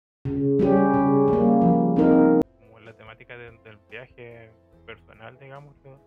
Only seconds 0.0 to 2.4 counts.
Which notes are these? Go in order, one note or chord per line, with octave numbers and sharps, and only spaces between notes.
C#3
G3 C#4 G4
C#3
G3
A#3
F3
C4 D#4 A#4